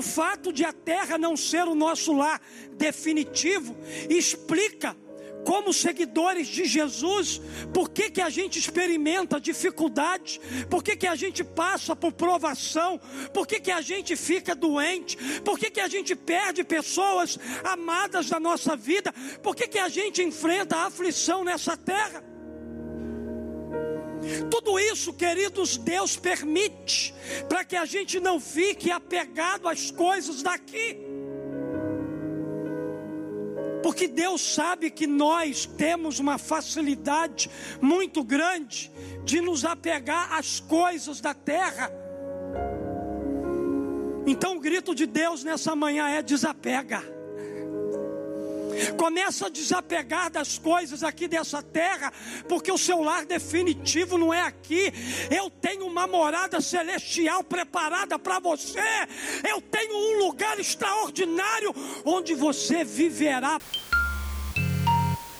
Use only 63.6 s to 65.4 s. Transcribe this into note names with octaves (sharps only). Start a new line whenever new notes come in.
G7
C#2 F6
F#2 C#3 F3 E7
A#5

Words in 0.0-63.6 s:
o fato de a terra não ser o nosso lar definitivo explica como seguidores de Jesus, por que, que a gente experimenta dificuldades, por que, que a gente passa por provação, por que, que a gente fica doente, por que, que a gente perde pessoas amadas da nossa vida, por que, que a gente enfrenta a aflição nessa terra. Tudo isso, queridos, Deus permite para que a gente não fique apegado às coisas daqui. Porque Deus sabe que nós temos uma facilidade muito grande de nos apegar às coisas da terra. Então o grito de Deus nessa manhã é desapega. Começa a desapegar das coisas aqui dessa terra, porque o seu lar definitivo não é aqui. Eu tenho uma morada celestial preparada para você. Eu tenho um lugar extraordinário onde você viverá